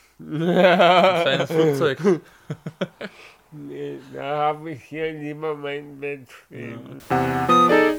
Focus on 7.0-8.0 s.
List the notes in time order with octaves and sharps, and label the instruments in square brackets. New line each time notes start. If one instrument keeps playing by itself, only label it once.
[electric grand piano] E2 C3 F#5
[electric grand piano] F3 B3 [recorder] D#6
[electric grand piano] D#4 G#4 D5 [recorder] A4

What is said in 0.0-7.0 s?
Ein kleines Flugzeug. Nee, da habe ich hier lieber mein Bett Ja, stehen.